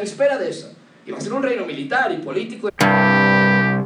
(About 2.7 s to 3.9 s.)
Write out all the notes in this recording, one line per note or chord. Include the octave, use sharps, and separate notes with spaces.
C2 G2 G4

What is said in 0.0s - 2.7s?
espera de eso. Y va a ser un reino militar y político